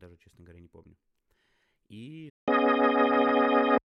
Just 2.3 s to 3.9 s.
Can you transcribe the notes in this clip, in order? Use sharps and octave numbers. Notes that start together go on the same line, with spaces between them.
B3 C#4 G#4 D#5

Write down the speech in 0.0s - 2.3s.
даже, честно говоря, не помню. И,